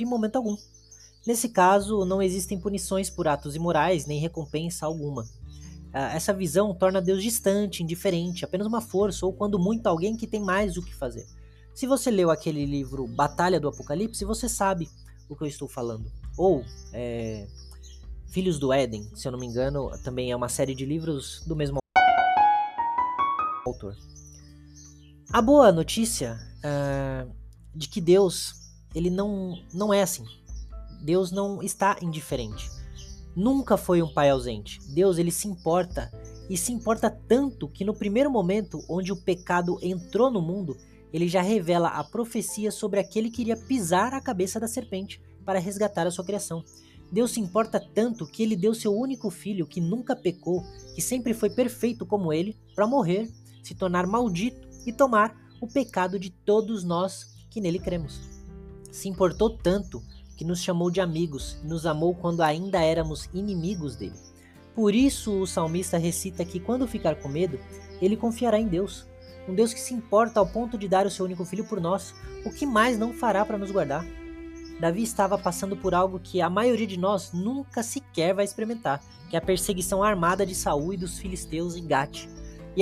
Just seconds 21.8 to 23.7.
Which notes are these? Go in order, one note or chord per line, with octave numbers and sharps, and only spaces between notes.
F#5
F5
F#5
G#5
A#5
B5
C#6
D#6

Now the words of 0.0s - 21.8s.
em momento algum. Nesse caso, não existem punições por atos imorais nem recompensa alguma. Ah, essa visão torna Deus distante, indiferente, apenas uma força ou, quando muito, alguém que tem mais o que fazer. Se você leu aquele livro Batalha do Apocalipse, você sabe o que eu estou falando. Ou é, Filhos do Éden, se eu não me engano, também é uma série de livros do mesmo